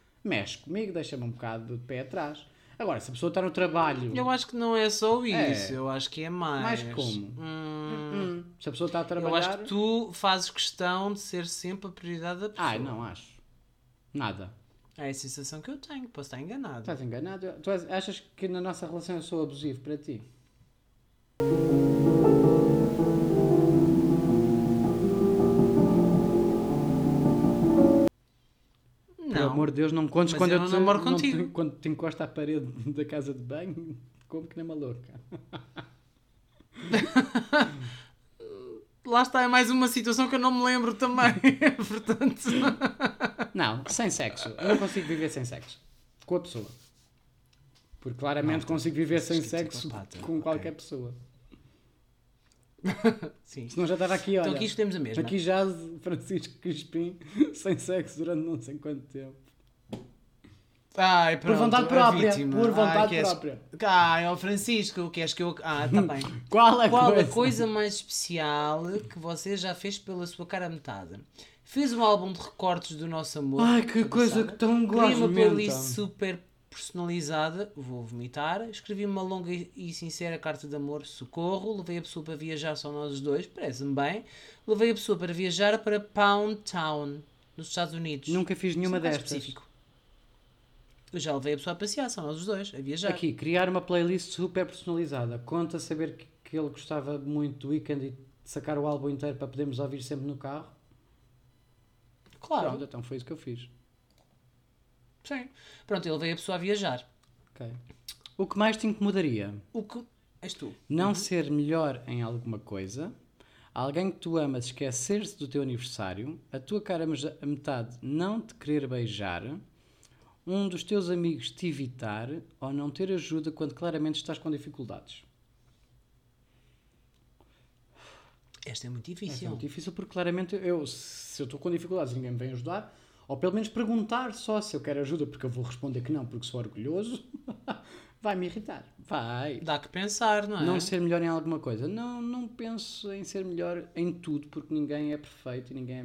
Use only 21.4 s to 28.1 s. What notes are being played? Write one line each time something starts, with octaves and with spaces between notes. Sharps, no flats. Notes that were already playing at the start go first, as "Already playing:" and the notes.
Already playing: C#3 A#4
E3
C#3
D2
E3 A#4
G4
C#3 A4
E3 A#4
D2
G1
E3
A4
G1
G4
G1
F4
E3 E4
F2
G1
E3
A#2
A#2
A#2
A#1
G3
G3
A#1
A#1
F1 D4
F3
F1
F3
F3
D3
F2
D3
A#1 D4
A#1
A#1 E4
D4
C#4
A#1 D4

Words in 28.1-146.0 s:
Não. amor de Deus, não contes Mas quando eu eu, não te, namoro não te- contigo. quando te encosta à parede da casa de banho, como que nem uma louca. Lá está, é mais uma situação que eu não me lembro também. Portanto. Não, sem sexo. Eu não consigo viver sem sexo. Com a pessoa. Porque claramente Não, consigo viver sem sexo com qualquer pessoa. Sim. Senão já estava aqui, olha. Então aqui escolhemos a mesma. Aqui já Francisco Crispim sem sexo durante não sei quanto tempo. Ai, Por pronto, vontade a própria. vítima. Por Ai, vontade queres- própria. Ai, ó Francisco, queres que eu. Ah, tá bem. Qual a Qual coisa? a coisa mais especial que você já fez pela sua cara metade? Fez um álbum de recortes do nosso amor. Ai, que coisa que tão Criei uma playlist super personalizada, vou vomitar. Escrevi uma longa e sincera carta de amor, socorro. Levei a pessoa para viajar, só nós os dois, parece-me bem. Levei a pessoa para viajar para Pound Town, nos Estados Unidos. Nunca fiz nenhuma é destas. específico. Eu já levei a pessoa a passear, são nós os dois, a viajar. Aqui, criar uma playlist super personalizada. Conta saber que, que ele gostava muito do Weekend e de sacar o álbum inteiro para podermos ouvir sempre no carro. Claro, Pronto, então foi isso que eu fiz. Sim. Pronto, ele veio a pessoa a viajar. Ok. O que mais te incomodaria? O que. És tu. Não ser melhor em alguma coisa, alguém que tu amas esquecer-se do teu aniversário, a tua cara a metade não te querer beijar, um dos teus amigos te evitar ou não ter ajuda quando claramente estás com dificuldades. Esta é muito É difícil. muito difícil porque claramente eu, se eu estou com dificuldades e ninguém me vem ajudar, ou pelo menos perguntar só se eu quero ajuda, porque eu vou responder que não, porque sou orgulhoso, vai me irritar. Vai. Dá que pensar, não é? Não ser melhor em alguma coisa. Não, não penso em ser melhor em tudo, porque ninguém é perfeito e ninguém é